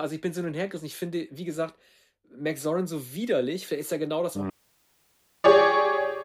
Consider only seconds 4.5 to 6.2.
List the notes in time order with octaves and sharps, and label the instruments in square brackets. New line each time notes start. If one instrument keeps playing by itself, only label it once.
[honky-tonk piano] G4 G#4 C#5 D5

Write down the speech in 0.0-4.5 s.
Also ich bin so nun hergerissen. Ich finde, wie gesagt, Max Zorin so widerlich, vielleicht ist ja genau das auch mm.